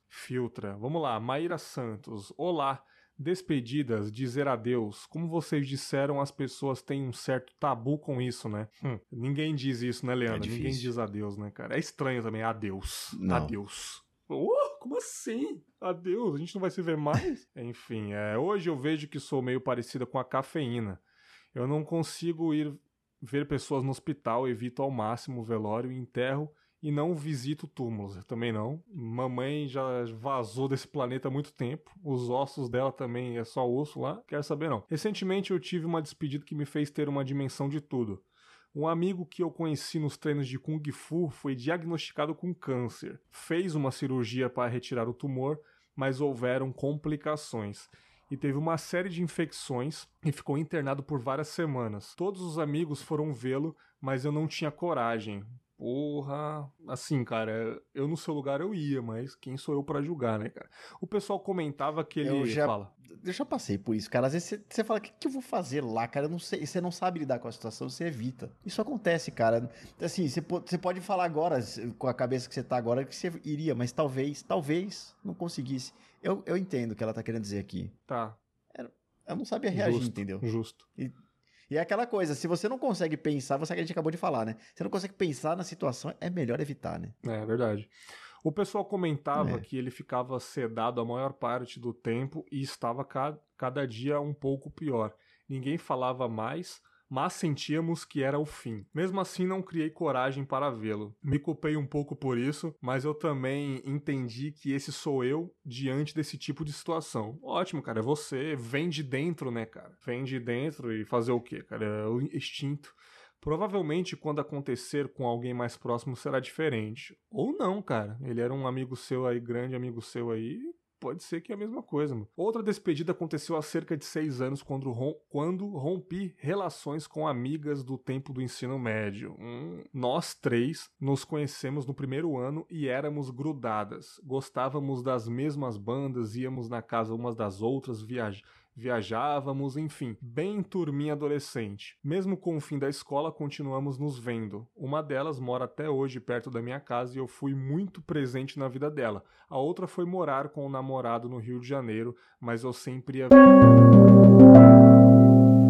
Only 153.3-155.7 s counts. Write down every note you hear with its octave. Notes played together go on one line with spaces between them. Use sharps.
C4 C#5
G3
A#2
A#2
G3
G3
G3
C4
A#2 E5